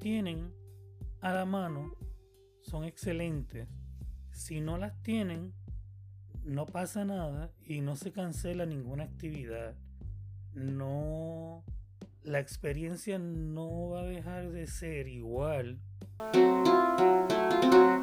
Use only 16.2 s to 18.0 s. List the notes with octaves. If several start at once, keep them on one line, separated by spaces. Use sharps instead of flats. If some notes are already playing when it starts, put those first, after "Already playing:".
Already playing: A3
F#3 C4 F#4
E4 F4
F#3
A3 E4
F4
C4
F#3 F#4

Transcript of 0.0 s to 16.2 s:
tienen a la mano son excelentes. Si no las tienen, no pasa nada y no se cancela ninguna actividad. No, la experiencia no va a dejar de ser igual